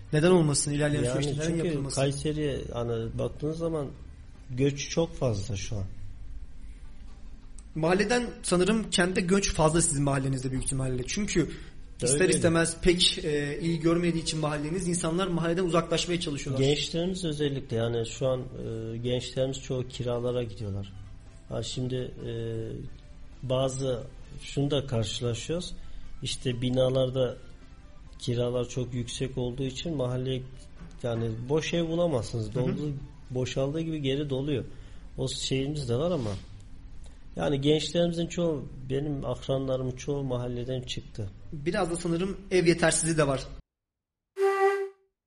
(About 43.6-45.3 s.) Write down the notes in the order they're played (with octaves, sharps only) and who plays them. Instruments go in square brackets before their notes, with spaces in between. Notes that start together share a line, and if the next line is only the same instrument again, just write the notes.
[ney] G4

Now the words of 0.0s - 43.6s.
Neden olmasın ilerleyen Yani süreçte çünkü yapılmasın? Kayseri hani baktığınız zaman göç çok fazla şu an. Mahalleden sanırım kendi göç fazla sizin mahallenizde büyük ihtimalle. Çünkü ister Öyle. istemez pek e, iyi görmediği için mahalleniz insanlar mahalleden uzaklaşmaya çalışıyorlar. Gençlerimiz özellikle yani şu an e, gençlerimiz çoğu kiralara gidiyorlar. Ha şimdi e, bazı şunu da karşılaşıyoruz. İşte binalarda kiralar çok yüksek olduğu için mahalleye yani boş ev bulamazsınız. Doldu, boşaldığı gibi geri doluyor. O şeyimiz de var ama yani gençlerimizin çoğu benim akranlarım çoğu mahalleden çıktı. Biraz da sanırım ev yetersizliği de var.